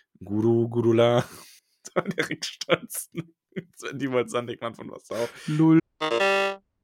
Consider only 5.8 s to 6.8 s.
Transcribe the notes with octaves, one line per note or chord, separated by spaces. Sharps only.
D#3
A#2
G3